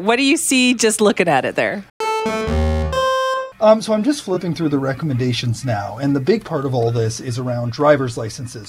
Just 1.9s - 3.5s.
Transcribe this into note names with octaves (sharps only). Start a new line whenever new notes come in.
A4
A3
D#2
C5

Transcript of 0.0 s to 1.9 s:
it. What do you see just looking at it there?